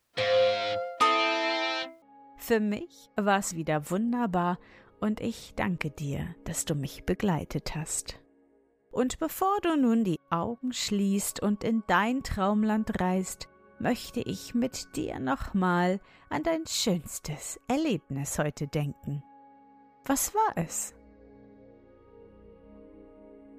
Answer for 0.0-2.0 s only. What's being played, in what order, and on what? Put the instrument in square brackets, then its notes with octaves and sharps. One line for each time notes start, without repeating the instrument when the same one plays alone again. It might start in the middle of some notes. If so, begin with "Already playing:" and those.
[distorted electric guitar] G#2 [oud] C5 [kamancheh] F5
[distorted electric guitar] C4 [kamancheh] E4 [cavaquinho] A4 D#6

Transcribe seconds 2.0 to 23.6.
Für mich war es wieder wunderbar und ich danke dir, dass du mich begleitet hast. Und bevor du nun die Augen schließt und in dein Traumland reist, möchte ich mit dir nochmal an dein schönstes Erlebnis heute denken. Was war es?